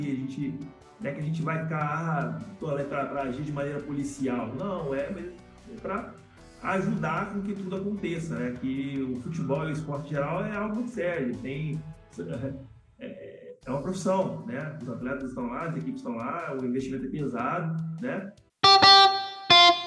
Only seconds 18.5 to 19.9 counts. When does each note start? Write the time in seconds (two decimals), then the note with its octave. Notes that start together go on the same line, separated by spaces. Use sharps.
18.64 G4
18.84 G4
19.50 F4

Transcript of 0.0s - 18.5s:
a gente, não é que a gente vai ficar ah, para agir de maneira policial, não, é, é para ajudar com que tudo aconteça, né? Que o futebol e o esporte geral é algo muito sério, tem é, é uma profissão, né? Os atletas estão lá, as equipes estão lá, o investimento é pesado, né?